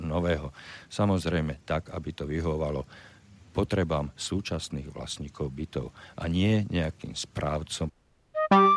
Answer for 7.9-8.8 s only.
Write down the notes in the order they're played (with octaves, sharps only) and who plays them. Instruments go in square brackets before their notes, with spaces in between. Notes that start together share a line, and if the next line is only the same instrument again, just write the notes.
[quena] D#5
[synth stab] G3 [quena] D6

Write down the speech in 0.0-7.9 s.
nového. Samozrejme tak, aby to vyhovalo potrebám súčasných vlastníkov bytov a nie nejakým správcom,